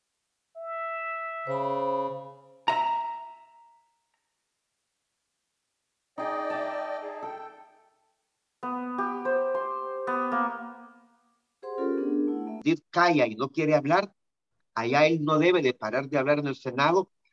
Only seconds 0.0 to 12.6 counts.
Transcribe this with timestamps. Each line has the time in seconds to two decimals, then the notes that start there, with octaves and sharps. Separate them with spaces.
0.56 E5
1.47 C#3 C5 B5
2.68 E5 A#5
6.18 D#4 G#4 D5 D#5 G5
6.50 E5 A5
7.01 D#4 G#4
7.22 A4 G5
8.63 B3
8.98 G4
9.25 C5
9.55 C6
10.07 B3
10.32 A#3
11.62 G4 G#4 C5 F#5 C6
11.78 C#4 F4 G4 A4 A#4 D5
11.98 B3 D4 G#4 A#4
12.28 A3 E4 F#5
12.47 A3 A#3 E5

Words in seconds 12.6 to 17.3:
Deed calla y no quiere hablar, allá él no debe de parar de hablar en el Senado